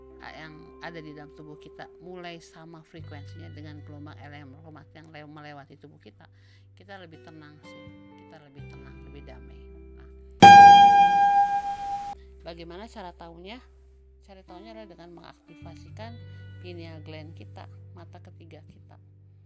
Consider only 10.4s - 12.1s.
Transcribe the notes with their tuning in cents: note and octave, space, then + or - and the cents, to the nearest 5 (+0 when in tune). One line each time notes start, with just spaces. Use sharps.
G5 +45